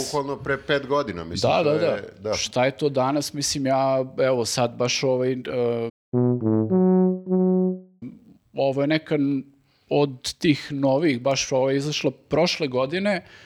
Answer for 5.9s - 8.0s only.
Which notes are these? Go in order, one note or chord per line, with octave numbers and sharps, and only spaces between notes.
B2
A2
F#3
F#3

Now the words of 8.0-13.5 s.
ovo je neka od tih novih, baš ovo je izašlo prošle godine,